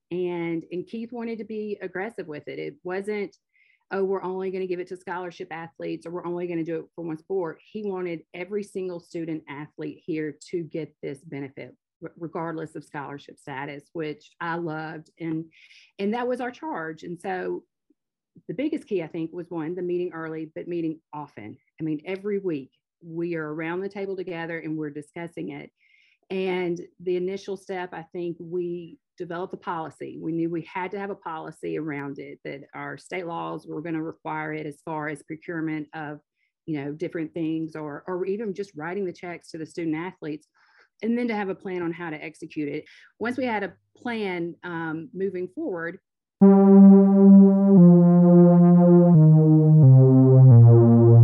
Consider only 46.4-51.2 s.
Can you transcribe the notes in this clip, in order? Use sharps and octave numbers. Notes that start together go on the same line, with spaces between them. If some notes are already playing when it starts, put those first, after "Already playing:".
G3
F3
D#3
C3
A#2